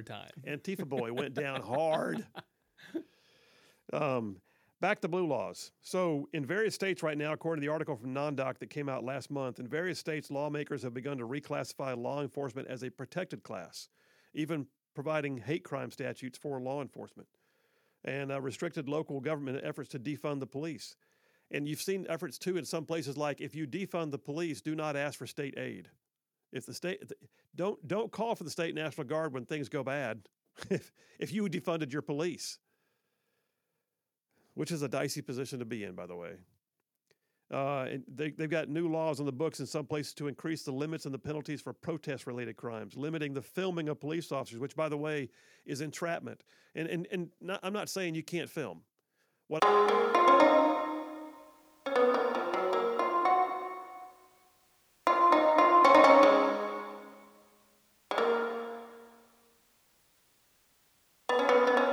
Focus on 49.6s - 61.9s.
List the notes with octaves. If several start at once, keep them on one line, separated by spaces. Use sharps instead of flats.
G#3
A#3
F4
C#4
D#4
C#4
B3
A#3
F3
F#3
A#3
F4
F#4
F4
D#4
F4
C#4
D#4
C#4
G#3
G#3
A#3
B3
C#4
B3
B3
C#4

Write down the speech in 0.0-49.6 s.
time. Antifa boy went down hard. Um, back to blue laws. So, in various states right now, according to the article from NonDoc that came out last month, in various states, lawmakers have begun to reclassify law enforcement as a protected class, even providing hate crime statutes for law enforcement, and uh, restricted local government efforts to defund the police. And you've seen efforts too in some places like if you defund the police, do not ask for state aid. If the state don't don't call for the state national guard when things go bad. if if you defunded your police, which is a dicey position to be in, by the way. Uh, and they, they've got new laws on the books in some places to increase the limits and the penalties for protest related crimes, limiting the filming of police officers, which, by the way, is entrapment. And, and, and not, I'm not saying you can't film. What